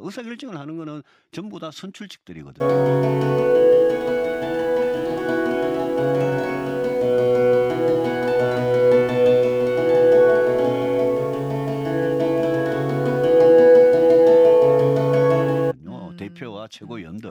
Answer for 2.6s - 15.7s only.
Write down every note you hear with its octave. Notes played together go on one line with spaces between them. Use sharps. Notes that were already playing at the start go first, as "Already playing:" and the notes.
Already playing: C#3 B3 C#5 E5
F#3
C#3
A3
B3 B4
B3
E3
E3
B3 C#5
F#5
B3 E5
E3 F#5
E3 A5
B3 A5 B5
B3 B5
A5
E3 E4
F#4
E3
F#4
B3 E4
B3
C#4
E3
E5
E3
C#3 F#5
F#3
E5
C#3
E5
C#5
B3
B3
B3
B2
B2
B3
B3
E3
E3
B3 F#5
B3 A5
B2
B5
B2
B3
B3 A5
B2 A5
B2 A5
B3 E5
B3
F#5
E3
A5
E3
A3 F#4
A3
E4
B2
C#4
B2
A3
A3
C#3
C#3
A3
A3
E3
E3
A3 E4
A3
E4
C#3
F#4
C#3
B3
B3
E3
E3
B3
B3
E3
E3
A3 A4
A3
C#3
C#3
A3 B4
A3 C#5
E3 E5
E3